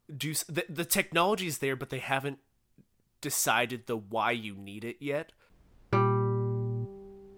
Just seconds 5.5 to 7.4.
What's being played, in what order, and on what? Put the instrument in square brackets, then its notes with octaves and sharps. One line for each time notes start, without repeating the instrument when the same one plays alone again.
[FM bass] A#2 [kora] G3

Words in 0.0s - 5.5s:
do the, the technology is there, but they haven't decided the why you need it yet,